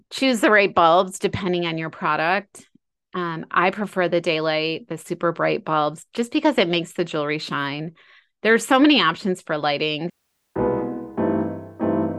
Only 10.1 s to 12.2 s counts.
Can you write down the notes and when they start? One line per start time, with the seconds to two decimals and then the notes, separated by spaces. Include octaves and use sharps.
10.56 C2 B2 G#3 B3
11.17 G2 E3 A3 C4 D#4
11.79 G2 E3 A3 C4 D#4